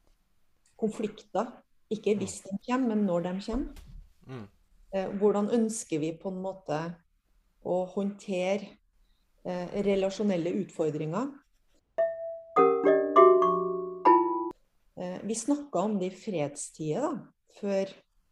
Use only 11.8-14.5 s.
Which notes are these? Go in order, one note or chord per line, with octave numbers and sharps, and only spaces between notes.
E5
C#4 G4 A#4 F#5 D#6
D4 G4 D5 D#5
F#4 G4 E5 C6 D6
C#6
E4 F4 B4 G5 A5 B5